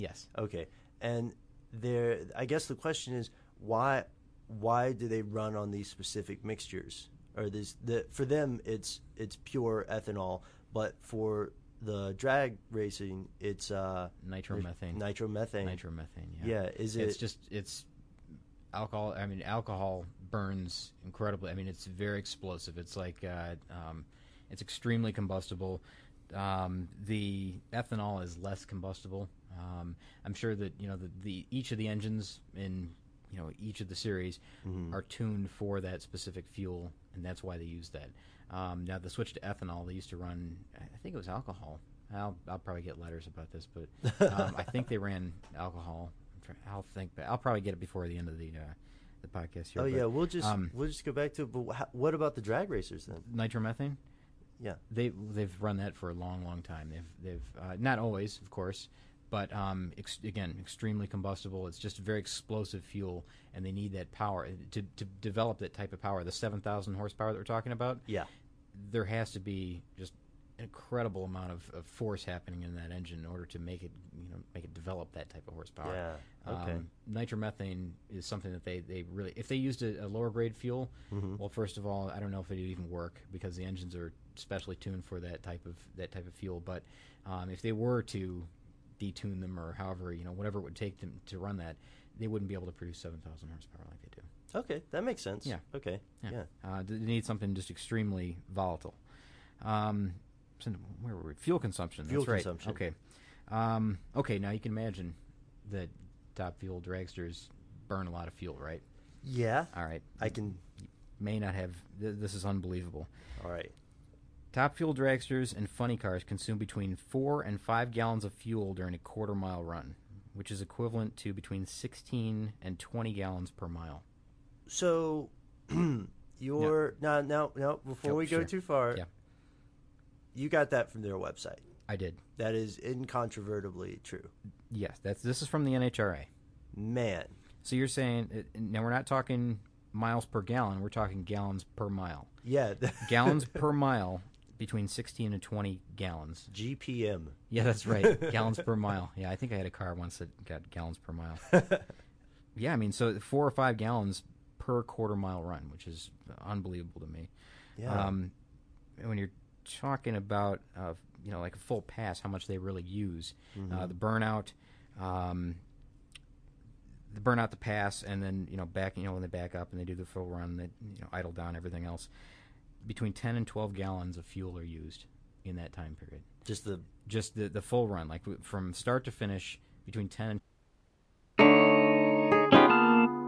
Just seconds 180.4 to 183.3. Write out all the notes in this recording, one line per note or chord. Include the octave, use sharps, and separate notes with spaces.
D3 A3 D#4 C#5
G#4
B3 C#4 D#4 F4 G4 G#4
A#3 A5 F6